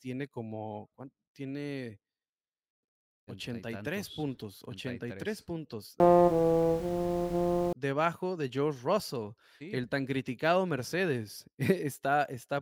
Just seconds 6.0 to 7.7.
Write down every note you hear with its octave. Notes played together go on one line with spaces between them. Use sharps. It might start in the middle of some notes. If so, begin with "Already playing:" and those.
Already playing: F3
E3
F3
F3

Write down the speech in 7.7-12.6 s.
debajo de George Russell, el tan criticado Mercedes. está, está